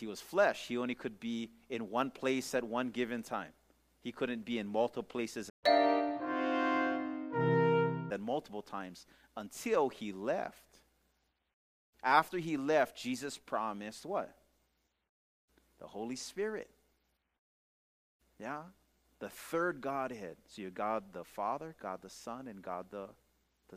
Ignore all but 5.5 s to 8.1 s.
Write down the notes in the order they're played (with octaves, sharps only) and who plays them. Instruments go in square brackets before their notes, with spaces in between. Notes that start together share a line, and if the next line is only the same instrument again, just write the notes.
[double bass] D4 [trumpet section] D#4 G4 A#4 [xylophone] D5 E5 F5
[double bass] C4 D#4 [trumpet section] F4 F#4 C5
[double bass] C3 E3 [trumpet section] A#4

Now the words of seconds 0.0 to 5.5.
he was flesh. He only could be in one place at one given time. He couldn't be in multiple places